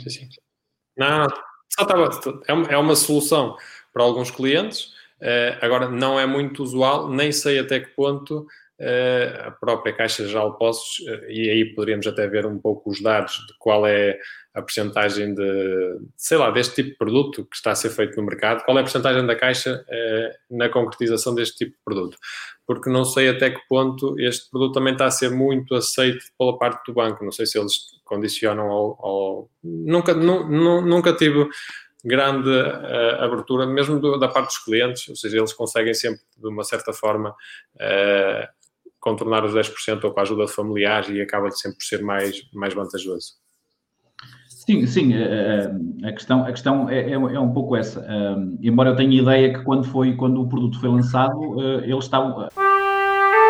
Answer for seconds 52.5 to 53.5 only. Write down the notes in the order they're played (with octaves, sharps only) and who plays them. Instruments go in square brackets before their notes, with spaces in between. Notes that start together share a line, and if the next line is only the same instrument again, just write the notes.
[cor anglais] G4
A4